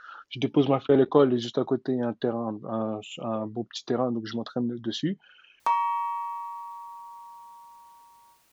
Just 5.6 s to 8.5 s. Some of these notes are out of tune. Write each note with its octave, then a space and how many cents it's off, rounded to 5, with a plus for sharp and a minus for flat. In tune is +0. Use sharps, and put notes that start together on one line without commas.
A#5 +15 C#6 +35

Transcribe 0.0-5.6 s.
Je dépose ma fille à l'école et juste à côté, il y a un terrain, un, beau petit terrain, donc je m'entraîne dessus.